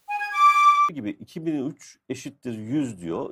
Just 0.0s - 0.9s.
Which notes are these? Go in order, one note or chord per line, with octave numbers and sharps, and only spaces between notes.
G#5
G#6
D6